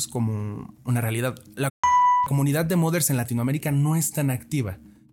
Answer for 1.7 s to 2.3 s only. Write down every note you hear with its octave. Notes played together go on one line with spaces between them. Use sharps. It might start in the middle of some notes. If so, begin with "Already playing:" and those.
B5